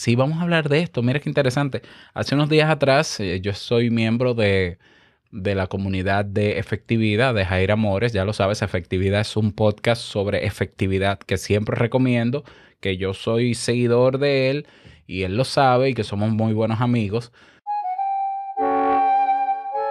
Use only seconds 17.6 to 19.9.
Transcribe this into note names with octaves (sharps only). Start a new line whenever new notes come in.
G#5
F#5
G5
C#4 F#4 A4 G5
A4 C#5 G#5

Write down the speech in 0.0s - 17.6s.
Sí, vamos a hablar de esto. Mira qué interesante. Hace unos días atrás, eh, yo soy miembro de, de la comunidad de efectividad de Jair Amores. Ya lo sabes, efectividad es un podcast sobre efectividad que siempre recomiendo, que yo soy seguidor de él y él lo sabe y que somos muy buenos amigos.